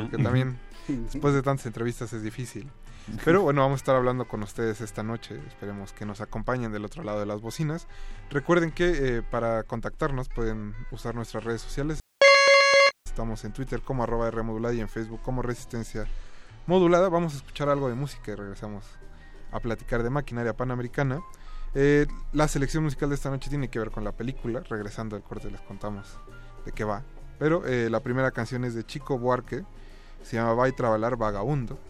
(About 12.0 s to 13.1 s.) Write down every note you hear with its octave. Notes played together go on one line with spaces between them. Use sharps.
C#5 C7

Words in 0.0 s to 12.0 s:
porque también después de tantas entrevistas es difícil. Pero bueno, vamos a estar hablando con ustedes esta noche. Esperemos que nos acompañen del otro lado de las bocinas. Recuerden que eh, para contactarnos pueden usar nuestras redes sociales.